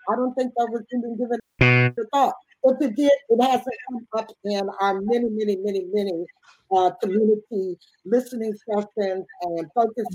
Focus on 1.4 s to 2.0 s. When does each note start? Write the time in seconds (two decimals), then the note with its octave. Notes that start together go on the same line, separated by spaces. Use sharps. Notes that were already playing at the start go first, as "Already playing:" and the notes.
1.61 B2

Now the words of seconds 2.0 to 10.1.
a thought. If it did, it hasn't come up in our many, many, many, many uh, community listening sessions and focus